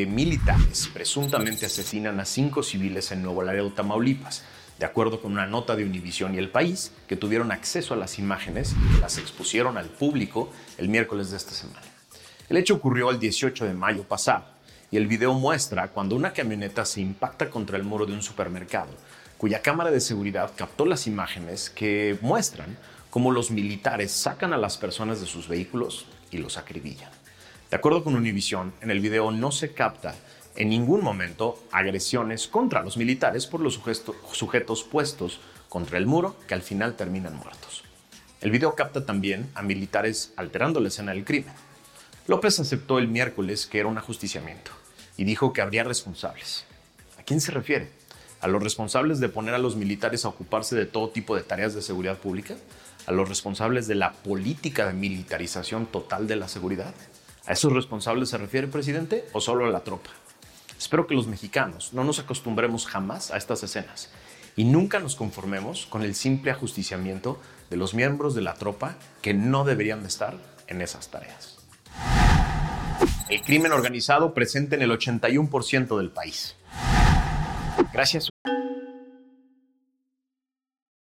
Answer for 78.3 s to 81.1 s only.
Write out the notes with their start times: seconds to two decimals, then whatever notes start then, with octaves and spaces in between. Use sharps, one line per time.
78.45 C4 C#4 B4 G#5